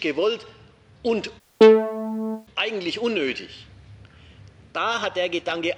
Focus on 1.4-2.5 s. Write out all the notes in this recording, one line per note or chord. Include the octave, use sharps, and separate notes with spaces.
A3